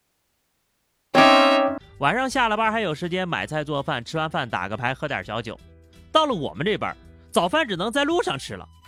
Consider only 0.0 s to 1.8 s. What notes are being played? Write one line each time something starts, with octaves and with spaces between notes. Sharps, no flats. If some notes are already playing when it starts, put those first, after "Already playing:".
C4 C#4 D#4 C#5 E5 G5 D6